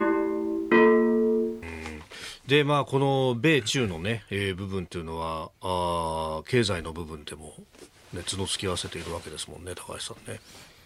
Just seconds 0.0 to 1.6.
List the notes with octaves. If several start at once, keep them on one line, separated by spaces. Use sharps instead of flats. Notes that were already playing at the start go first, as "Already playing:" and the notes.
Already playing: A3 E4 G4
A#3 F4 A4